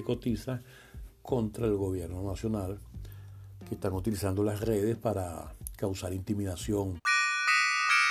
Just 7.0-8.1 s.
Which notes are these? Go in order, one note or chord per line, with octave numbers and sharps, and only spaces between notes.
D6 F#6 A#6 D7 D#7
D#6 A#6 B6 C#7 D#7 E7
D6 F6 G#6 C#7 D7 E7